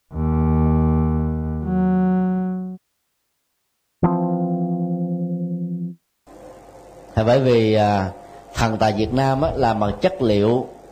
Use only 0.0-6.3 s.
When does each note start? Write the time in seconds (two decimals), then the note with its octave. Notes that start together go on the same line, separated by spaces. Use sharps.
0.13 D#2
1.64 F#3
4.03 E3 F3 B3 C4